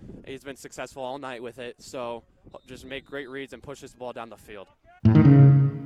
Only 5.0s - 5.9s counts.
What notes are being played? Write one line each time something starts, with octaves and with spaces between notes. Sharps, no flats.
A2
D#3
C#3